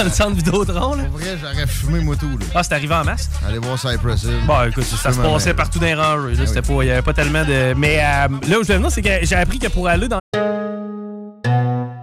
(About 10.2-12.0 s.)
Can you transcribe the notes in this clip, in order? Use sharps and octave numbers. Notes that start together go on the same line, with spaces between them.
G#3
B2